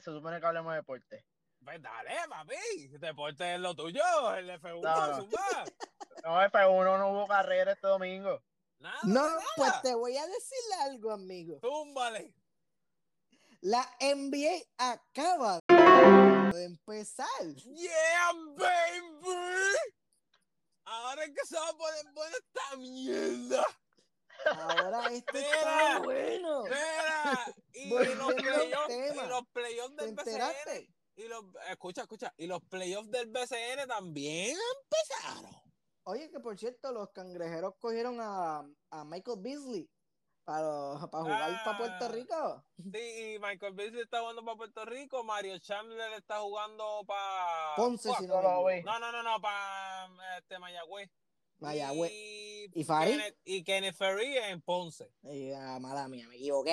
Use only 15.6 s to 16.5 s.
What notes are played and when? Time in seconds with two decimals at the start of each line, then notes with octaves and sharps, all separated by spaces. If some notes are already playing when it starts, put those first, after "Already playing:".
15.69 F4
15.78 E4
15.86 F#4
15.95 C4
16.03 G3